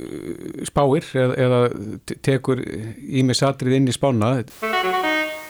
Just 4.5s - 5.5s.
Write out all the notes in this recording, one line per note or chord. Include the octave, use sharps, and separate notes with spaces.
A3
F#4
F#3
F#4
D#4